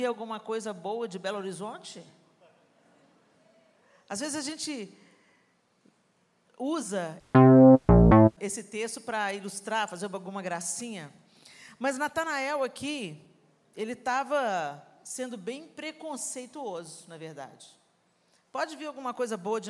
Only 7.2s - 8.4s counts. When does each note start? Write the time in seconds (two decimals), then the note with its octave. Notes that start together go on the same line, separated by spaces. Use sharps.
7.35 C3
7.89 A#1
8.11 A2